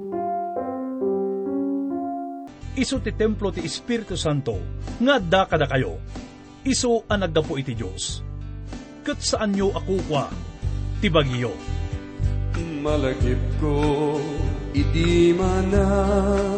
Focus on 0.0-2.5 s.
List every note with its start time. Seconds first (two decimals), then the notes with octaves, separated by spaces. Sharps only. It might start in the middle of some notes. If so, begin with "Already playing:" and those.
Already playing: G3
0.12 F4
0.56 C4
1.01 G3
1.46 C#4
1.90 F4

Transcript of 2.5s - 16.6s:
iso ti templo ti Espiritu Santo, nga da kada kayo, iso ang nagdapo iti Diyos. Kat saan nyo ako kwa, ti bagiyo. Malagip ko Iti mana